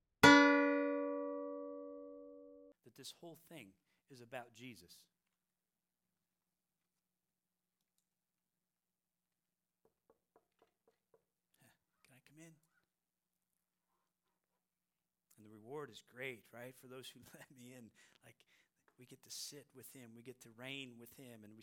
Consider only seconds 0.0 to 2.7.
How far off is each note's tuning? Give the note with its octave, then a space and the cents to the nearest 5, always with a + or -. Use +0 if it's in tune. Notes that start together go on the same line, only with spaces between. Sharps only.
D4 -40 B4 -30